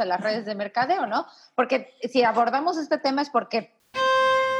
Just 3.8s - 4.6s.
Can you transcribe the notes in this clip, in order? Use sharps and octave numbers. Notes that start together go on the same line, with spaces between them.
C5